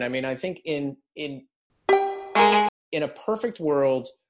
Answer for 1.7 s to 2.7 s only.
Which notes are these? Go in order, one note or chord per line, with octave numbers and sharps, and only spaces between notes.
G4 G5
G#3 A3 A#4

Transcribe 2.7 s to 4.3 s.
in a perfect world,